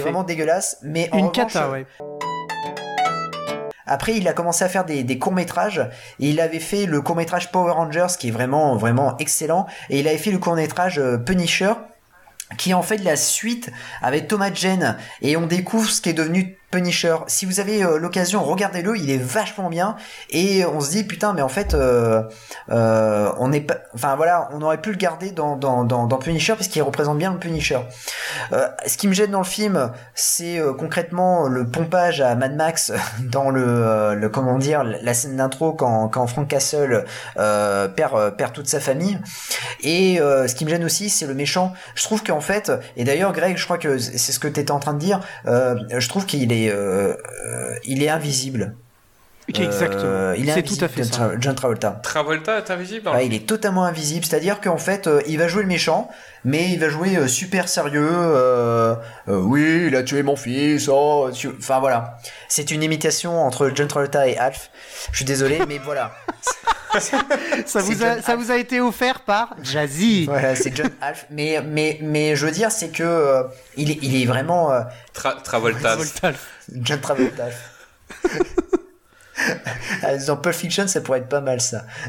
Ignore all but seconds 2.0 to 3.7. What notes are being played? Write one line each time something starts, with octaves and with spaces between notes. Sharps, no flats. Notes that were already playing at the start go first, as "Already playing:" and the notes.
Already playing: D3 F#3
E2 B5
A5
D3 F#3
G#5
F#5
E2 E5
D5
D3 A3 E4 A4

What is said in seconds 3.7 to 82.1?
après, il a commencé à faire des, des courts métrages. Et il avait fait le court métrage Power Rangers, qui est vraiment vraiment excellent. Et il avait fait le court métrage euh, Punisher, qui est en fait la suite avec Thomas Jane. Et on découvre ce qui est devenu Punisher. Si vous avez euh, l'occasion, regardez-le, il est vachement bien. Et on se dit putain, mais en fait, euh, euh, on est pas, enfin voilà, on aurait pu le garder dans dans dans, Punisher parce qu'il représente bien le Punisher. Ce qui me gêne dans le film, c'est concrètement le pompage à Mad Max dans le, le comment dire la scène d'intro quand quand Frank Castle perd perd toute sa famille. Et ce qui me gêne aussi, c'est le méchant. Je trouve qu'en fait, et d'ailleurs Greg, je crois que c'est ce que tu étais en train de dire. je trouve qu'il est euh, il est invisible. Exactement. Euh, il est invisible, tout à fait John, ça. Tra- John Travolta. Travolta est invisible Ouais, il est totalement invisible, c'est-à-dire qu'en fait, euh, il va jouer le méchant, mais il va jouer euh, super sérieux. euh, euh, oui, il a tué mon fils. Oh, tu- enfin voilà, c'est une imitation entre John Travolta et Alf. Je suis désolé, mais voilà. Ça vous, a, John ça vous a été offert par Jazzy. Voilà, c'est John Alf. Mais mais mais je veux dire, c'est que euh, il est il est vraiment euh, Tra- Travolta. John Travolta. Ah, Dans Pulp Fiction, ça pourrait être pas mal ça.